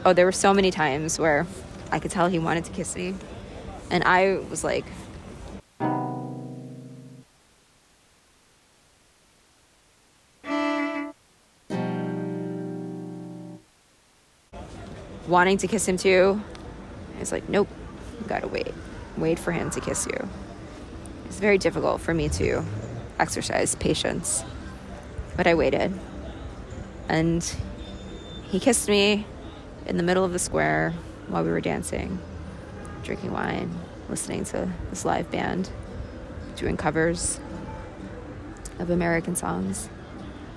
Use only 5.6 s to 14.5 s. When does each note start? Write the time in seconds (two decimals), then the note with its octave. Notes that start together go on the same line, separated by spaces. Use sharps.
5.80 C3 D#3 F#3 B3
10.45 D4 E4
11.70 B2 F3 G3 D#4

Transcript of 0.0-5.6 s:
Oh, there were so many times where I could tell he wanted to kiss me, and I was like